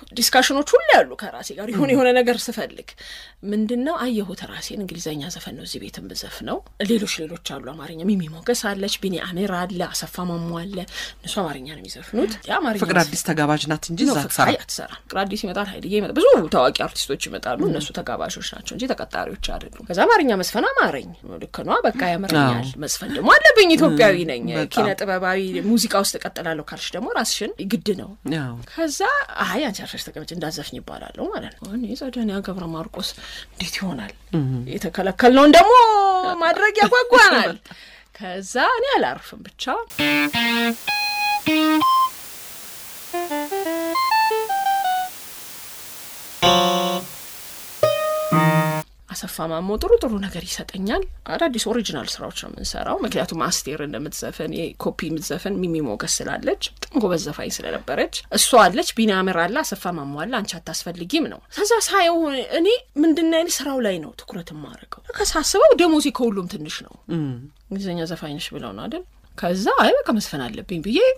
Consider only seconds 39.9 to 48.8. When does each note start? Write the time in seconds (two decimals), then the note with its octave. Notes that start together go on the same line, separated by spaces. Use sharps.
40.00 D3
40.35 A#3
40.89 G#5
41.48 D#4
41.82 C6
43.14 F4
43.30 D4
43.52 G4
43.66 E4
43.95 C6
44.11 A5
44.31 A4
44.49 G5
44.66 G5
44.84 F#5
46.43 F3 F#3
47.83 D#5
48.32 D#3 E3 D#6